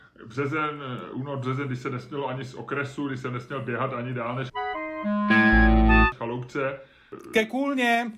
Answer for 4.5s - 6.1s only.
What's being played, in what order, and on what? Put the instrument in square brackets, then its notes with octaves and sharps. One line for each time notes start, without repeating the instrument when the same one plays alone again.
[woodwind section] G#4 F#5 B5
D#4 D#5 C6
G#3
[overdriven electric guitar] A2 [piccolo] G#6
[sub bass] A1 [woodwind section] A#2
[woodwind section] F#4 D#6 [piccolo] A5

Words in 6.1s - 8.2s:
chaloupce, ke kůlně.